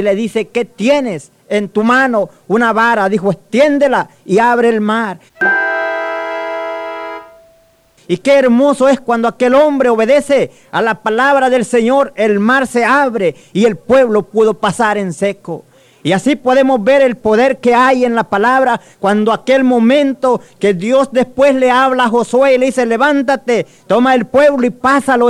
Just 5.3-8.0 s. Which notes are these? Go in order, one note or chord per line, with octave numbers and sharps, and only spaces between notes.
E4 F#4 G#4 A#4 E5 G5 G6